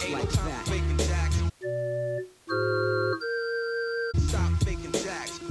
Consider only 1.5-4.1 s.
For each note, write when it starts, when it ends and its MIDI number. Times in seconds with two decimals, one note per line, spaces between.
1.63 2.18 47
1.63 2.18 74
2.50 3.12 45
2.50 3.12 66
2.50 3.12 68
2.50 3.12 72
2.50 3.12 89
3.21 4.11 70
3.21 4.11 91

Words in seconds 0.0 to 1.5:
Ain't like no time that. for faking jacks.